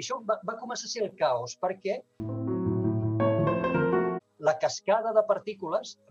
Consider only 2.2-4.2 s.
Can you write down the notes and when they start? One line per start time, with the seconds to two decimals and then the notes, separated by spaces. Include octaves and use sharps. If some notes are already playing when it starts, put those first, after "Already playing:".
Already playing: A2
2.29 C4
2.47 F#3
2.65 A2
2.84 A2
3.02 A2
3.20 A3 C#5
3.38 F3
3.47 C5
3.56 C4
3.64 C5
3.74 F3 A#4
3.92 A3 F#4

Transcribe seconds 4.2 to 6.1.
la cascada de partícules